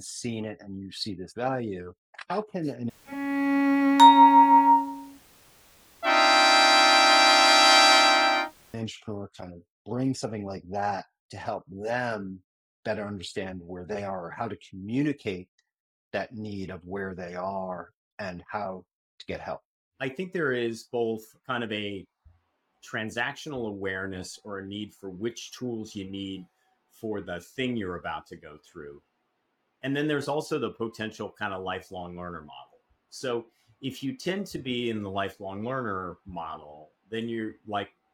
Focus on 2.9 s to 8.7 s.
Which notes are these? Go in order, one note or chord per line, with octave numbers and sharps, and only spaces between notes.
C#4
A#5
C4 D4 D#4 F4 E5 G5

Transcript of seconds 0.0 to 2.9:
seen it and you see this value. How can an